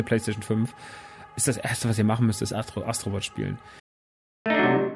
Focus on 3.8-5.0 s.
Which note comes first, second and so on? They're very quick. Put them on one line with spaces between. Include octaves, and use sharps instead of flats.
A3 D#4 D4 F#3 C3